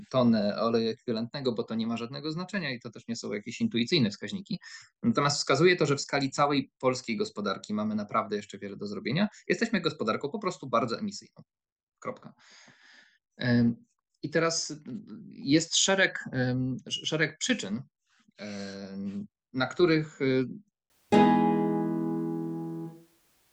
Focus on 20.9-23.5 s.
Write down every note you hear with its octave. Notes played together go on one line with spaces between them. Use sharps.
E3 G#3 B3 D#4 G#4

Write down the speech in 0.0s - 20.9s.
tonę oleju ekwiwalentnego, bo to nie ma żadnego znaczenia i to też nie są jakieś intuicyjne wskaźniki. Natomiast wskazuje to, że w skali całej polskiej gospodarki mamy naprawdę jeszcze wiele do zrobienia. Jesteśmy gospodarką po prostu bardzo emisyjną. Kropka. I teraz jest szereg, szereg przyczyn, na których y,